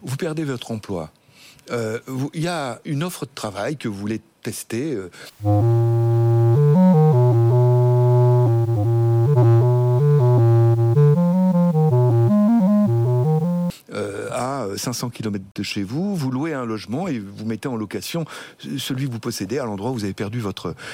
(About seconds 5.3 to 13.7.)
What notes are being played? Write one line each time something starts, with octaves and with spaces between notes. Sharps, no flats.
G#2
A#2
D3
F#3
D#3
B2
A#2
B2
A#2
A#2
G#2
A#2
D3
B2
A#2
B2
D3
B2
A#2
A#2
D3
F3
F#3
F3
D#3
B2
A#2
G#3
A#3
F#3
G#3
A#2
B2
D#3
D#3
F3